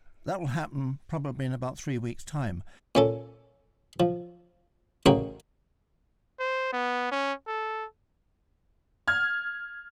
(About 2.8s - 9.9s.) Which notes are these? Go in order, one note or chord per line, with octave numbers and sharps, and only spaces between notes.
A#2 C#4 A4
F3
A1 C#3 F#4 A#4 G5 A#5
C5
B3
C#4
A4
F6 G#6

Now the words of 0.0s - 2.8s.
That will happen probably in about three weeks' time.